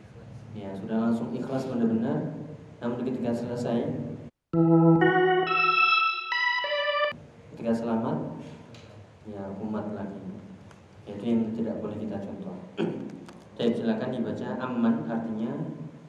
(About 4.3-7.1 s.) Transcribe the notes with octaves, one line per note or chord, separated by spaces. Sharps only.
E3
F#4
E6
B5
D5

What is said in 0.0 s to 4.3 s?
Ya, sudah langsung ikhlas benar-benar. Namun ketika selesai,